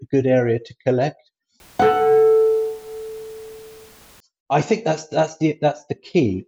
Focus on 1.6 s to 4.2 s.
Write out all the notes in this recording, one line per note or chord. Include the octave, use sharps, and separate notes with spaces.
A4 F#5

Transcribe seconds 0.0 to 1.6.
good area to collect.